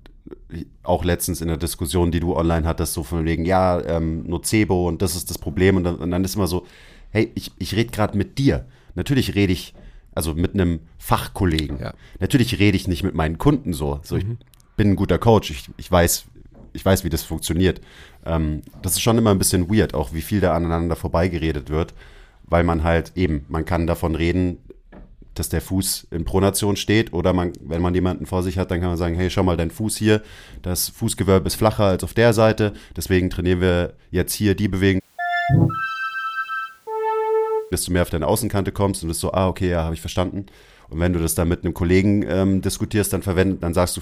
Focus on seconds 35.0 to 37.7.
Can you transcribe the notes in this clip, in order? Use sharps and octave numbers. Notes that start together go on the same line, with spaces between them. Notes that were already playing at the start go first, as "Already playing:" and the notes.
F5 A6
C2 G#2 C#3 E3
E6 G6
A4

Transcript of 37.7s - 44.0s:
dass du mehr auf deine Außenkante kommst und das ist so, ah, okay, ja, habe ich verstanden. Und wenn du das dann mit einem Kollegen ähm, diskutierst, dann verwenden, dann sagst du